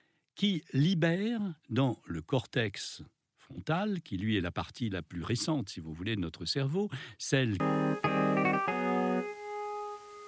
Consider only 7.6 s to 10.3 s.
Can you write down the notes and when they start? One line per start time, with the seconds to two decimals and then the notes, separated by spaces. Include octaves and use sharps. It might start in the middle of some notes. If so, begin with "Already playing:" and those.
Already playing: D#3 G3 C4 G#4
8.04 D#3 G3 C4 G#4
8.37 G4
8.45 F#4
8.53 G4
8.68 F#3 B3 G#4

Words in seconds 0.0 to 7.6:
qui libère dans le cortex qui lui est la partie la plus récente, si vous voulez, de notre cerveau, celle